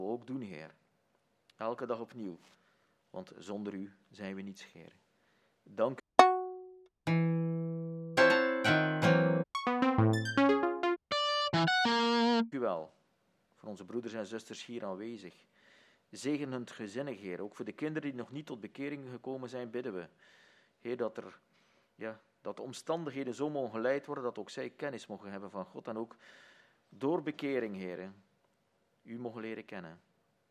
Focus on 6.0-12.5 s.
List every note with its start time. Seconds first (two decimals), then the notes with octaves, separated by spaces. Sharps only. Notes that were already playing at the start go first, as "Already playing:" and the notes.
6.19 F#4
7.07 E3
8.17 C4 E4 F4 C5 C#5 A5
8.30 F#5 A5 A#5
8.64 D#3 F4 E5 F#5 G5
9.02 E3 F#3 A#3 C4
9.55 C#6
9.67 B3
9.82 C4
9.98 A2
10.13 A6
10.25 G6
10.37 C#4
10.49 G#4
10.63 F4
10.83 F4
11.12 D5
11.54 E3
11.68 F#5
11.85 A#3